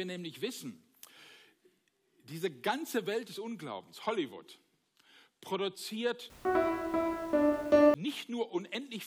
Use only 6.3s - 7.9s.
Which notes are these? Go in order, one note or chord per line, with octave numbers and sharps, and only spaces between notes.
F#4
E4
E4
D4
D4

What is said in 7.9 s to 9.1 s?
nicht nur unendlich